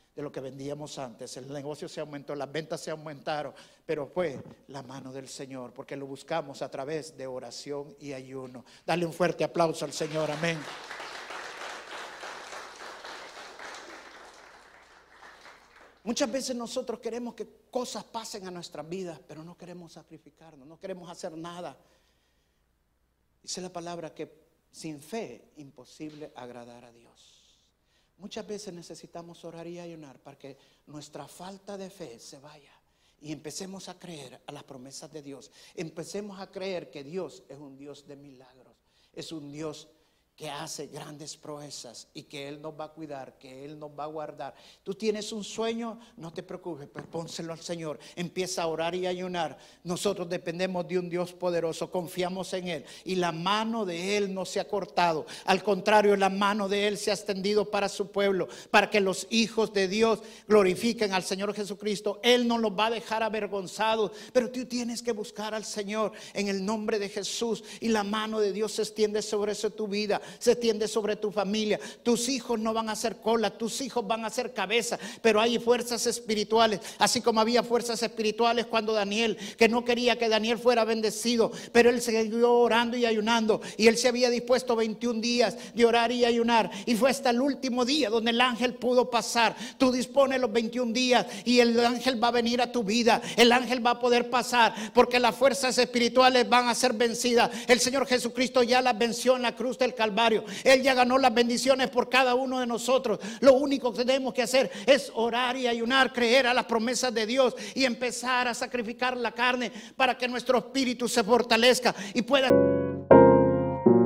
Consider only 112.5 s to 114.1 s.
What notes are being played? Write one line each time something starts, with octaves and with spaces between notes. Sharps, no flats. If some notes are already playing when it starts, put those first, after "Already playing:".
Already playing: F#2 C#3 F3 G#3 B4 C#5
F2 C#3 F3 G#3 A#4 C5
A#2 F#3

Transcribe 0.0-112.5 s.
de lo que vendíamos antes. El negocio se aumentó, las ventas se aumentaron, pero fue la mano del Señor, porque lo buscamos a través de oración y ayuno. Dale un fuerte aplauso al Señor, amén. Muchas veces nosotros queremos que cosas pasen a nuestras vidas, pero no queremos sacrificarnos, no queremos hacer nada. Dice la palabra que sin fe imposible agradar a Dios. Muchas veces necesitamos orar y ayunar para que nuestra falta de fe se vaya y empecemos a creer a las promesas de Dios. Empecemos a creer que Dios es un Dios de milagros, es un Dios que hace grandes proezas y que Él nos va a cuidar, que Él nos va a guardar. Tú tienes un sueño, no te preocupes, pues pónselo al Señor. Empieza a orar y ayunar. Nosotros dependemos de un Dios poderoso, confiamos en Él y la mano de Él no se ha cortado. Al contrario, la mano de Él se ha extendido para su pueblo, para que los hijos de Dios glorifiquen al Señor Jesucristo. Él no los va a dejar avergonzados, pero tú tienes que buscar al Señor en el nombre de Jesús y la mano de Dios se extiende sobre eso tu vida se extiende sobre tu familia. Tus hijos no van a ser cola, tus hijos van a ser cabeza, pero hay fuerzas espirituales, así como había fuerzas espirituales cuando Daniel, que no quería que Daniel fuera bendecido, pero él siguió orando y ayunando y él se había dispuesto 21 días de orar y ayunar y fue hasta el último día donde el ángel pudo pasar. Tú dispones los 21 días y el ángel va a venir a tu vida, el ángel va a poder pasar porque las fuerzas espirituales van a ser vencidas. El Señor Jesucristo ya las venció en la cruz del Calvario él ya ganó las bendiciones por cada uno de nosotros. Lo único que tenemos que hacer es orar y ayunar, creer a las promesas de Dios y empezar a sacrificar la carne para que nuestro espíritu se fortalezca y pueda